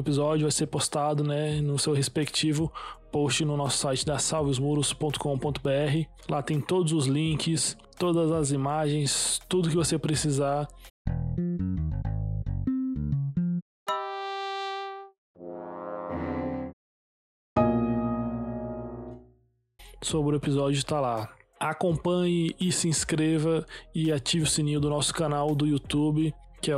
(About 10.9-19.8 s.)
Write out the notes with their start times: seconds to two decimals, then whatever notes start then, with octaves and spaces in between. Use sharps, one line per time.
11.07 E1
11.38 F3
11.59 F#2
11.77 D#2
11.91 G1
12.05 G#1
12.46 F#1
12.67 C4
12.96 D2
13.12 C#3
13.37 F3
13.88 G4 D#5 B5 E6
15.37 F2 G#2
16.10 E2 D3 F#3 C4
17.56 B1 A#2 A#3 D#5 G#5 D#6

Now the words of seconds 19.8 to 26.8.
sobre o episódio está lá. Acompanhe e se inscreva e ative o sininho do nosso canal do YouTube, que é